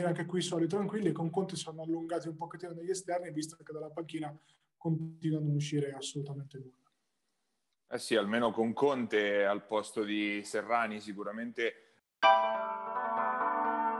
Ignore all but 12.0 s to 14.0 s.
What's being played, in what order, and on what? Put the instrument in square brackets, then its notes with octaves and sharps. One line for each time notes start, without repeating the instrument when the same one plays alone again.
[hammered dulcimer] A3 [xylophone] E5 G5 B5 D6 G6
[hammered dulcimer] A3
G3
A3
B3
A3
G3 B3
A3 D4
A3 D4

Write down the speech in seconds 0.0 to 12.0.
anche qui soli tranquilli con Conte sono allungati un pochettino negli esterni visto che dalla panchina continuano a non uscire assolutamente nulla. Eh sì, almeno con Conte al posto di Serrani sicuramente